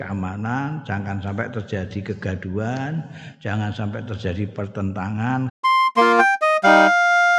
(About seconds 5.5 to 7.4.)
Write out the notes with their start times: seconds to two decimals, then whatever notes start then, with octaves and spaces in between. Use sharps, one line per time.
5.64 C6
5.97 A#3 F4 C6
6.19 G5
6.42 D#5
6.64 G3 D#4 F5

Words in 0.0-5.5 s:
keamanan jangan sampai terjadi kegaduan, jangan sampai terjadi pertentangan